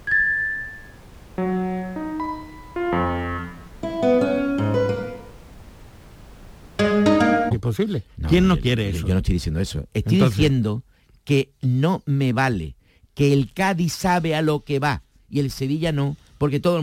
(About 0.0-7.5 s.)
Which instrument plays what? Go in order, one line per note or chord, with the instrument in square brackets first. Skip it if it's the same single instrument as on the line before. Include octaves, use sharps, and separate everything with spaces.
[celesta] G#6 A6
[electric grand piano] F#3
D#4
B5
F4
F2
[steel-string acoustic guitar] E4
B3
C#4
G#2
B4
A#3
[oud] G#3
D#4
A#3